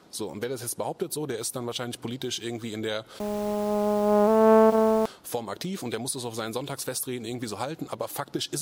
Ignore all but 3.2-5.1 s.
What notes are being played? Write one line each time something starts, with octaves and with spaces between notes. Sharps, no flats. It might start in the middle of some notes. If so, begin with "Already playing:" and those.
Already playing: G#3
A3
A3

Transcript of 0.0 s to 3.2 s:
So, und wer das jetzt behauptet so, der ist dann wahrscheinlich politisch irgendwie in der